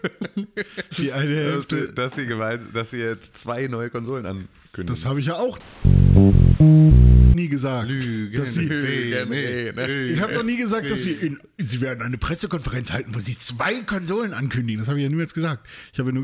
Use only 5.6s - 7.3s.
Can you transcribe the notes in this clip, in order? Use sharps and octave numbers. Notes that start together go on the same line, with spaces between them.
F#1
G2
F1
D#3
B1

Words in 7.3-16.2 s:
nie gesagt. Lügen, dass sie, Lügen, Lügen. ich habe doch nie gesagt, dass sie, in, sie werden eine Pressekonferenz halten, wo sie zwei Konsolen ankündigen. Das habe ich ja niemals gesagt. Ich habe nur